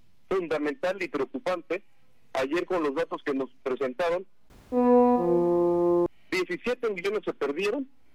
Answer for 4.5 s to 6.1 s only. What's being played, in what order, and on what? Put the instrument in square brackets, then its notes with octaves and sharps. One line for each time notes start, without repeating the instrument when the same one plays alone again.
[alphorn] B3
F3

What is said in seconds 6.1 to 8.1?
17 millones se perdieron